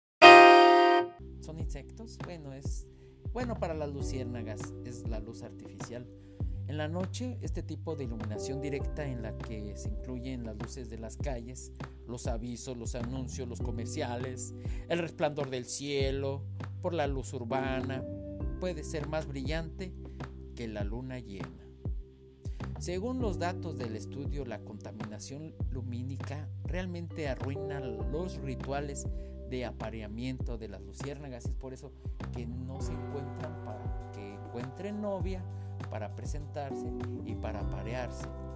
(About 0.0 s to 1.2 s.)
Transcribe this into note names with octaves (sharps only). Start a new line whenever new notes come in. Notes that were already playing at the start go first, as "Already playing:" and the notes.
D#4 F4 G4 C5 D#5